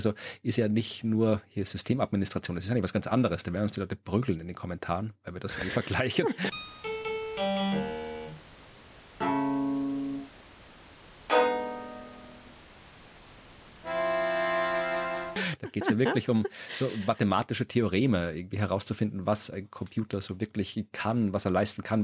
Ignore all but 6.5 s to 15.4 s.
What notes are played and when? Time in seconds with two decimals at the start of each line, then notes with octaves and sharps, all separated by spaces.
6.52 D#6
6.84 A4
7.05 A4
7.37 G3
7.57 G3
7.72 D#2
9.20 C#3 A3
11.30 D3 G#3 B3 D#4
13.85 F3 C4 E4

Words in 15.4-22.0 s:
da geht es ja wirklich um so mathematische Theoreme, irgendwie herauszufinden, was ein Computer so wirklich kann, was er leisten kann,